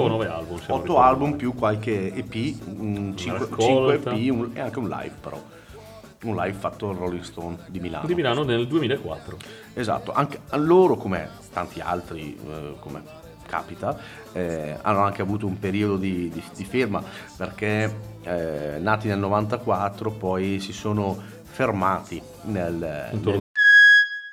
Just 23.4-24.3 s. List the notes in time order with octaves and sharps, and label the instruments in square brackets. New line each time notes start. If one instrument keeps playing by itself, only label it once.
[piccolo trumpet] G#6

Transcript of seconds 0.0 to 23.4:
o nove album, se non 8 ricordo album più qualche EP, 5, raccolta. EP un- e anche un live però. Un live fatto al Rolling Stone di Milano. Di Milano nel 2004. Esatto, anche a loro come tanti altri, eh, come capita, eh, hanno anche avuto un periodo di, di- di ferma perché eh, nati nel 94 poi si sono fermati nel, Intorno